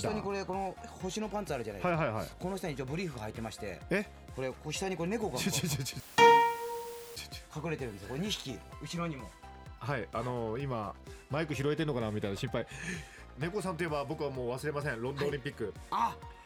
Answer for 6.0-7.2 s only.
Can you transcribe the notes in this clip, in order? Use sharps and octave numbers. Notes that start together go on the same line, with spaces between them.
A#4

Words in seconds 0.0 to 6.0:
下にこれこの星のパンツあるじゃないですか、はいはいはい。この下に一応ブリーフ履いてましてえ？これ下にこれ猫が隠